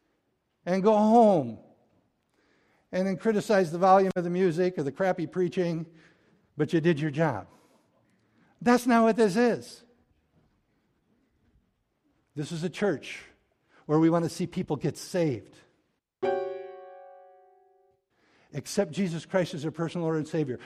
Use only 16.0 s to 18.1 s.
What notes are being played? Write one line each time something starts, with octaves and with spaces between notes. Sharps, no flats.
F#4 G4 C#5 G5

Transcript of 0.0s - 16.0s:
and go home and then criticize the volume of the music or the crappy preaching, but you did your job. That's not what this is. This is a church where we want to see people get saved,